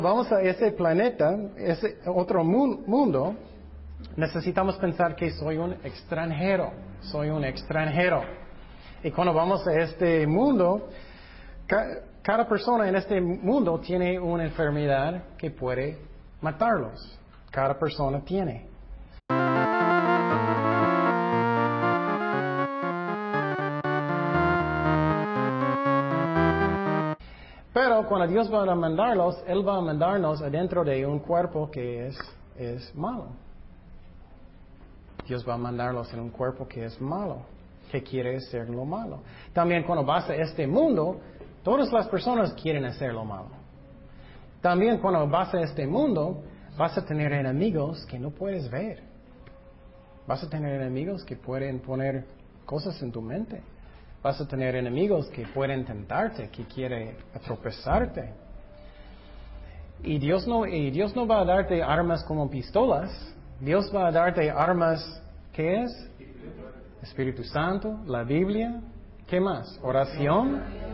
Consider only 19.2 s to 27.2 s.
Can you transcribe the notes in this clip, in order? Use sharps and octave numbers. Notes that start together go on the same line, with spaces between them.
C3 E4
F4
E4
A3 F4
E4
F4
F3 E4
F4
E4
A#3 F4
E4
A2 D#4
E4
C#4
E4
F4
F3 E4
A#3
A#2
D4
F3 F4
G#3
F4
C#3 F#4
C#4
F3
G#3
D3 G#4
G4
F#4
D3 G4
D3 F#4
F3
D#2 F4
D#2
D#3
G#3
C3
C#4
C#3
E3
E2 G4
G3
D#3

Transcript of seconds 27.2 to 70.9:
Pero cuando Dios va a mandarlos, Él va a mandarnos adentro de un cuerpo que es, es malo. Dios va a mandarlos en un cuerpo que es malo, que quiere hacer lo malo. También cuando vas a este mundo, todas las personas quieren hacer lo malo. También cuando vas a este mundo, vas a tener enemigos que no puedes ver. Vas a tener enemigos que pueden poner cosas en tu mente. Vas a tener enemigos que pueden tentarte, que quieren atropezarte. Y Dios no, y Dios no va a darte armas como pistolas. Dios va a darte armas, ¿qué es? Espíritu Santo, la Biblia, ¿qué más? Oración,